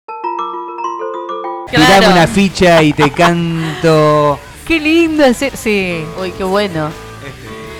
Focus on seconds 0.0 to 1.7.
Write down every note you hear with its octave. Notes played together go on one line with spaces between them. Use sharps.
A#4 A5
F4 A#5
A#4 D6
F4
A#4
A#5
F4 C6
A4 C5
F4 D#6
A4 C5 D6
F4 G5